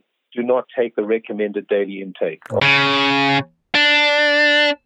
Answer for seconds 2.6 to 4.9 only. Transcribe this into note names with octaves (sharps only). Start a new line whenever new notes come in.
C#3
D4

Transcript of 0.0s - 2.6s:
do not take the recommended daily intake oh.